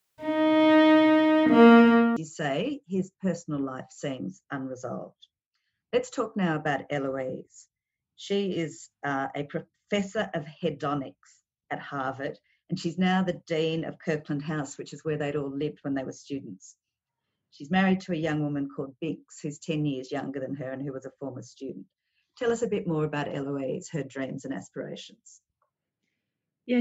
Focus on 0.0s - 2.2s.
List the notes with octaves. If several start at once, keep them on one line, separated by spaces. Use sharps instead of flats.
D#4
A#3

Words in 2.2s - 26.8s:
you say, his personal life seems unresolved. Let's talk now about Eloise. She is uh, a professor of hedonics at Harvard, and she's now the dean of Kirkland House, which is where they'd all lived when they were students. She's married to a young woman called Binks, who's 10 years younger than her and who was a former student. Tell us a bit more about Eloise, her dreams and aspirations. Yeah,